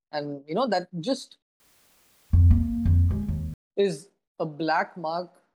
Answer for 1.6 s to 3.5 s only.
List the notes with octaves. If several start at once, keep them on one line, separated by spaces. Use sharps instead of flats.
F2
A#3
F2
G#3
D#2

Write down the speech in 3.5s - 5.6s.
is a black mark